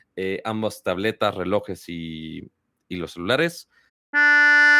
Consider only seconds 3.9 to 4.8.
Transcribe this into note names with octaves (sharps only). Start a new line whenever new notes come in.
D4